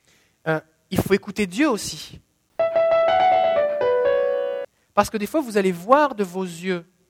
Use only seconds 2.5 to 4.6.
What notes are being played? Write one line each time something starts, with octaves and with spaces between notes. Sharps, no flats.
E5
E5
E5
F#5
F#5
E5
E5
D5
B4
C#5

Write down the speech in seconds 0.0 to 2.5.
Euh, Il faut écouter Dieu aussi.